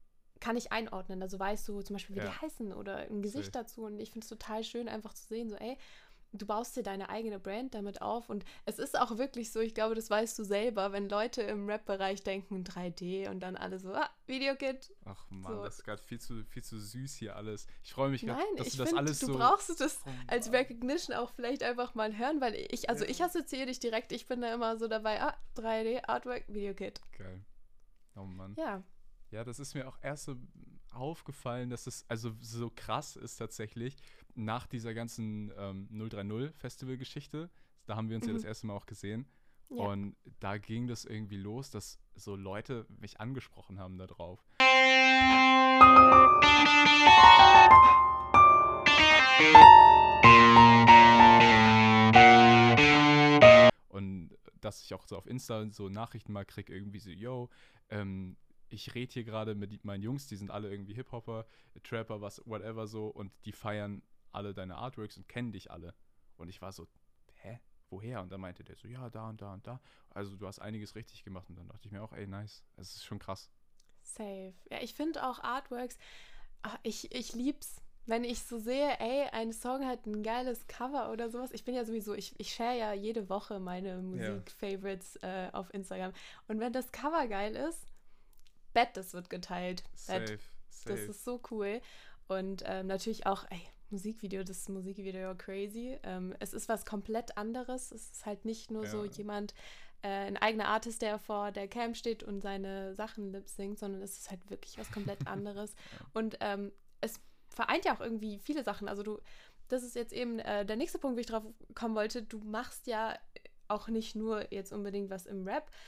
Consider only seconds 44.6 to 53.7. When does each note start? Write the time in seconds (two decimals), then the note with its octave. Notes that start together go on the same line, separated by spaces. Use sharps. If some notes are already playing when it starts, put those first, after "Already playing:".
Already playing: C4
45.81 D#6
45.96 D#6
46.12 D6
46.43 D4
46.66 D4
46.86 D4
47.07 F#4 A5
47.18 C6
47.23 A#5
47.39 G5
47.55 A5
47.71 C6
48.34 D6
48.88 D4
48.98 D#4
49.19 C4
49.40 D#3
49.55 A5
49.61 A#5
50.24 A#2 C6
50.56 A#5
50.88 A#2 A#5
51.20 A5
51.41 A#2
51.52 A2
52.15 A#2 F#5
52.78 D3
53.42 A#2 D#5